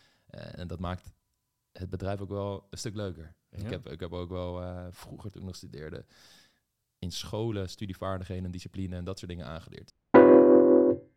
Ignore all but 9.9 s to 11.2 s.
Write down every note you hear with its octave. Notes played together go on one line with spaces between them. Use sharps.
C4 D#4 F4 G4 B4 C#5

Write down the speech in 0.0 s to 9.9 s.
Uh, en dat maakt het bedrijf ook wel een stuk leuker. Ik, heb, ik heb ook wel uh, vroeger toen ik nog studeerde, in scholen studievaardigheden en discipline en dat soort dingen aangeleerd.